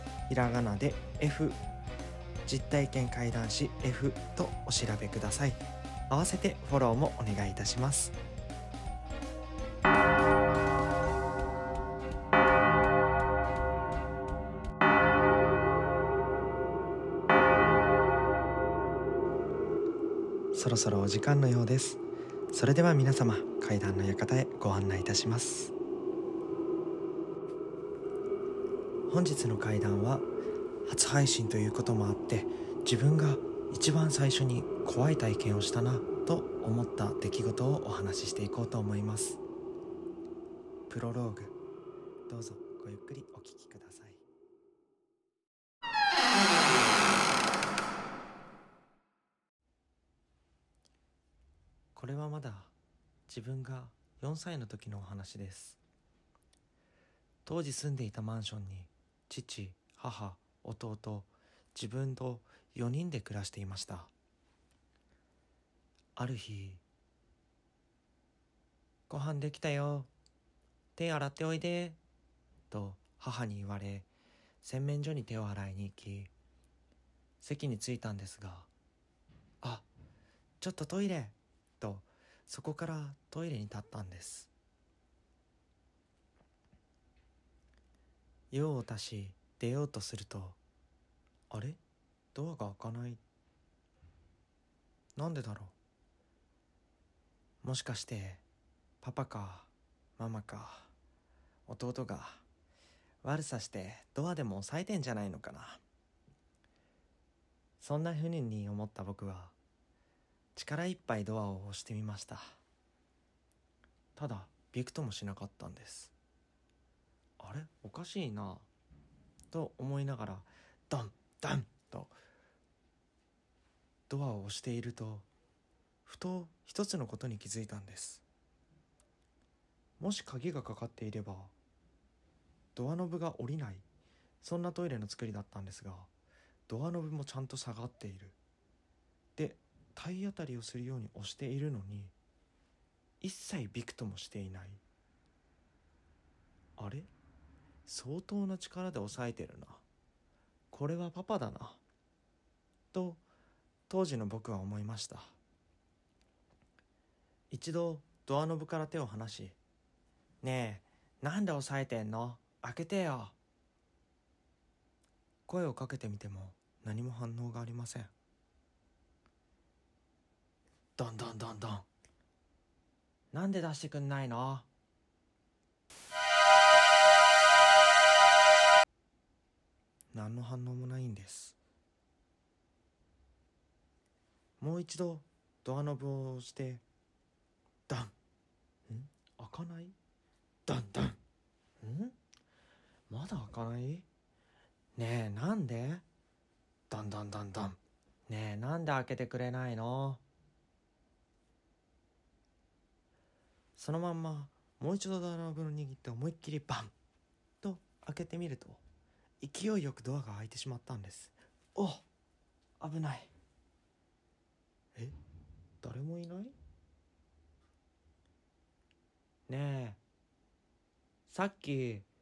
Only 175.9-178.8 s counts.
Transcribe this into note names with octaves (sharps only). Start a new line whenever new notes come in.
D#5 F5 G5 B5 F#6 G6